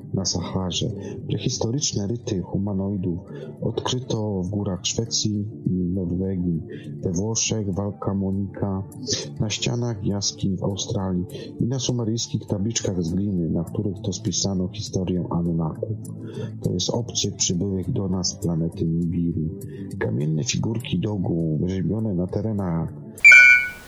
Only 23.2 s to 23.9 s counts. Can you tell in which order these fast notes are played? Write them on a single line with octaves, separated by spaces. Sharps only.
D7 C#7 F#6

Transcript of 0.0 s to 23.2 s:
na Saharze. Prehistoryczne ryty humanoidów odkryto w górach Szwecji Norwegii, we Włoszech, Walkamonika, na ścianach jaskiń w Australii i na sumeryjskich tabliczkach z gliny, na których to spisano historię Annaków. To jest obcych przybyłych do nas planety Nibiru. Kamienne figurki dogu wyrzeźbione na terenach